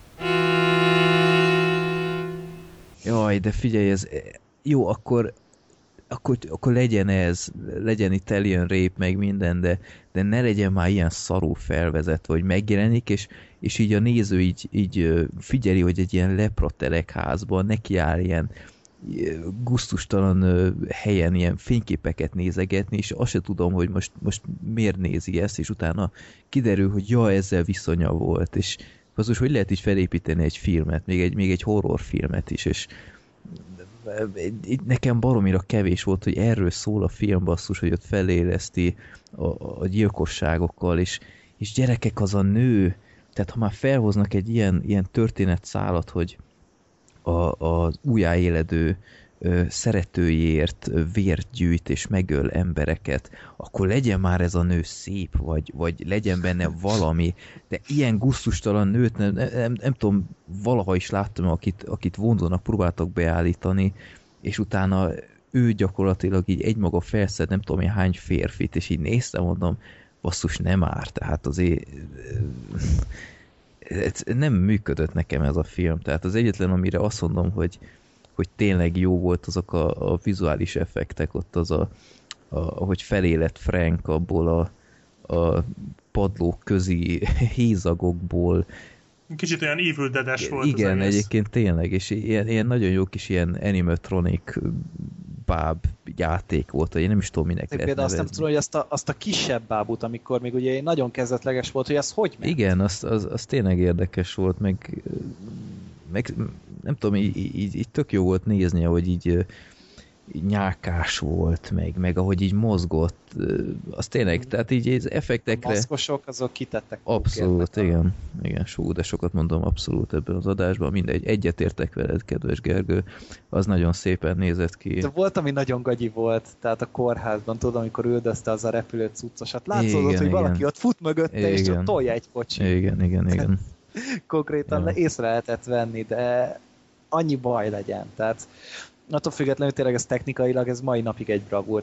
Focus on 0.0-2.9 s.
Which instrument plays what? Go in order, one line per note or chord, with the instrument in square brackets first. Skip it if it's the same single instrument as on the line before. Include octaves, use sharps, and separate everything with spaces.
[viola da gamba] E3 F4 F#4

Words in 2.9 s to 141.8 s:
Jaj, de figyelj, ez jó, akkor akkor, akkor legyen ez, legyen itt alien rép, meg minden, de, de ne legyen már ilyen szarú felvezet, hogy megjelenik, és, és így a néző így, így figyeli, hogy egy ilyen lepratelek neki áll ilyen guztustalan helyen ilyen fényképeket nézegetni, és azt se tudom, hogy most, most miért nézi ezt, és utána kiderül, hogy ja, ezzel viszonya volt, és az hogy lehet így felépíteni egy filmet, még egy, még egy horrorfilmet is, és nekem baromira kevés volt, hogy erről szól a film basszus, hogy ott feléleszti a, a gyilkosságokkal, és, és gyerekek az a nő, tehát ha már felhoznak egy ilyen, ilyen történetszálat, hogy a, az újjáéledő szeretőjéért vért gyűjt és megöl embereket, akkor legyen már ez a nő szép, vagy, vagy legyen benne valami, de ilyen gusztustalan nőt nem, nem, nem, nem tudom, valaha is láttam, akit, akit vonzónak próbáltak beállítani, és utána ő gyakorlatilag így egymaga felszed, nem tudom, hány férfit, és így néztem, mondom, basszus, nem ár, tehát azért nem működött nekem ez a film, tehát az egyetlen, amire azt mondom, hogy hogy tényleg jó volt azok a, a vizuális effektek, ott az a, a ahogy felélett Frank abból a, a padlók közi hézagokból. Kicsit olyan Evil dead volt Igen, az egyébként tényleg, és ilyen, ilyen nagyon jó kis ilyen animatronic báb játék volt, hogy én nem is tudom, minek lehet Például azt nem tudom, hogy azt a, azt a kisebb bábút, amikor még ugye nagyon kezdetleges volt, hogy ez hogy ment? Igen, az, az, az tényleg érdekes volt, meg meg nem tudom, így, így, így tök jó volt nézni, hogy így így nyálkás volt, meg, meg ahogy így mozgott, az tényleg, tehát így az effektekre... Maszkosok, azok kitettek. Abszolút, a- igen. Igen, sú, de sokat mondom abszolút ebben az adásban. Mindegy, egyetértek veled, kedves Gergő. Az nagyon szépen nézett ki. De volt, ami nagyon gagyi volt, tehát a kórházban, tudod, amikor üldözte az a repülő cuccosat. Látszódott, Igen, hogy valaki igen. ott fut mögötte, és Igen. csak tolja egy kocsi. Igen, igen, igen. Konkrétan Ja. észre lehetett venni, de annyi baj legyen. Tehát attól függetlenül tényleg ez technikailag ez mai napig egy bravúr.